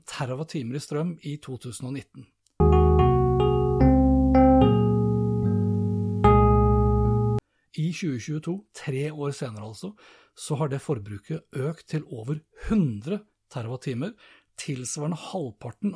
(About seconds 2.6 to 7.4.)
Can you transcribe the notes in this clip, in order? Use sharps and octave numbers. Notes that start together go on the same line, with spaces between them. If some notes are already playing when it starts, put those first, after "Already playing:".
Already playing: D#2 D#3 G#3 F#4 G#4
F#4
C2 C3 F#3 A#3 F#4
G#4
C#2 C#3 G#3 C4
C4
A#2 F#3 A#3 G#4
G#2 F#3 A#3
C2 A#2 G#3 G#4
A#2 G#3